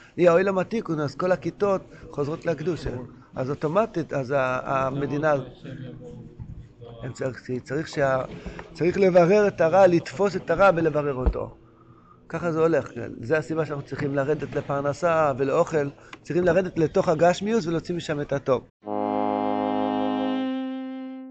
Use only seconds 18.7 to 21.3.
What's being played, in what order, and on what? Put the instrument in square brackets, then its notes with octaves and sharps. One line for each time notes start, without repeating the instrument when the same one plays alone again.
[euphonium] G#2 [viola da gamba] C4